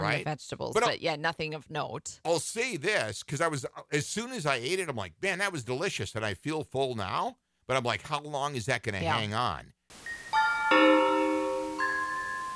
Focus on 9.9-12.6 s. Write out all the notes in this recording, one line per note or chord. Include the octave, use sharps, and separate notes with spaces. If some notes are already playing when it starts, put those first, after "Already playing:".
A#6
A5 D6 F6 A6
D#4 G4 C5 A#5 C#6 E6
C6 G#6 A6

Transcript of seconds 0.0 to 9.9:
the right? vegetables, But but, yeah, nothing of note. I'll say this because I was as soon as I ate it, I'm like, man, that was delicious, and I feel full now. But I'm like, how long is that going to Yeah. hang on?